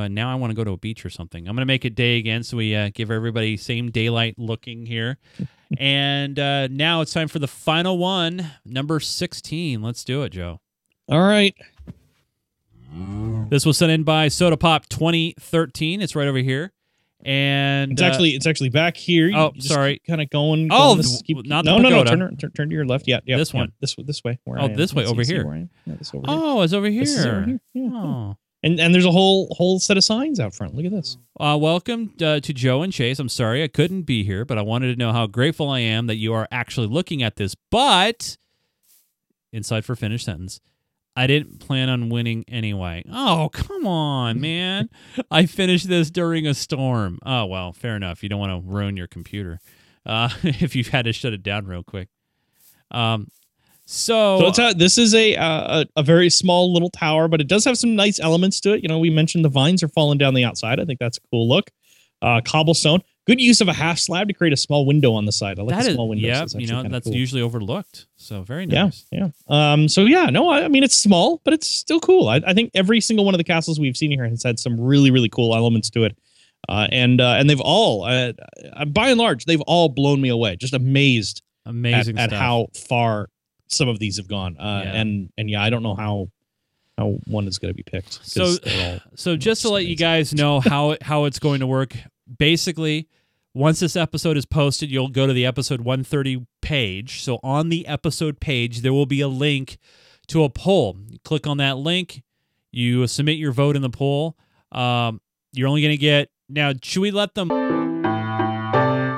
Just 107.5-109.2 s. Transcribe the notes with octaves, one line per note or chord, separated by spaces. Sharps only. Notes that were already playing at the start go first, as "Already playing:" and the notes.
Already playing: C4 A4 D5
E3
A2
A2
C3 A4 D5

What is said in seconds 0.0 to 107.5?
Uh, now I want to go to a beach or something. I'm gonna make it day again, so we uh, give everybody same daylight looking here. and uh, now it's time for the final one, number 16. Let's do it, Joe. All right. This was sent in by Soda Pop 2013. It's right over here, and It's uh, actually it's actually back here. You oh, sorry. Kind of going. Oh, going this, th- keep, not the no, no, no. Turn, turn, turn to your left. Yeah, yeah. This yeah, one. This this way. Where Oh, I am. this way, Yeah, see- over see here. am? Yeah, this over here. oh, it's over here. This is over here. Yeah. Oh. And and there's a whole whole set of signs out front. Look at this. Uh, welcome uh, to Joe and Chase. I'm sorry I couldn't be here, but I wanted to know how grateful I am that you are actually looking at this. But inside for finished sentence. I didn't plan on winning anyway. Oh, come on, man. I finished this during a storm. Oh, well, fair enough. You don't want to ruin your computer uh, if you've had to shut it down real quick. Um, so, So it's a, this is a, uh, a a very small little tower, but it does have some nice elements to it. You know, we mentioned the vines are falling down the outside. I think that's a cool look. Uh, cobblestone. Good use of a half slab to create a small window on the side. I like that the small windows. yeah, you know, that's cool. usually overlooked. So very nice. yeah. Um, so yeah, no, I, I mean it's small, but it's still cool. I, I think every single one of the castles we've seen here has had some really, really cool elements to it, uh, and uh, and they've all, uh, by and large, they've all blown me away. Just amazed Amazing at stuff. how far some of these have gone. Uh, Yeah. and and yeah, I don't know how how one is going to be picked. So- all- So just to let you guys know how it, how it's going to work, basically, once this episode is posted, you'll go to the episode 130 page. So on the episode page, there will be a link to a poll. You click on that link, you submit your vote in the poll. Um, you're only going to get now. Should we let them